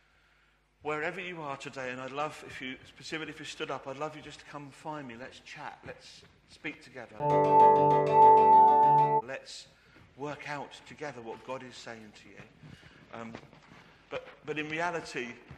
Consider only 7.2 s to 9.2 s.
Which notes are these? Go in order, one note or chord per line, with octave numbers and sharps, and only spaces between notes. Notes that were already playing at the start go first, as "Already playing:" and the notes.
Already playing: D3
G2
A3
G2
D3
G2
A3
G2
A3
F#4
D4
D3
A3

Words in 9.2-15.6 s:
Let's work out together what God is saying to you. Um, but, but in reality,